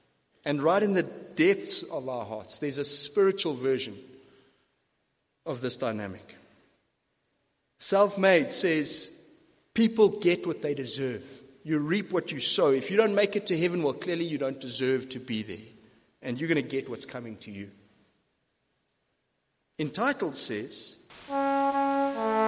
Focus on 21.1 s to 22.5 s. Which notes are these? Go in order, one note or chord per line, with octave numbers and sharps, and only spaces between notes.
C#4
C#4
A3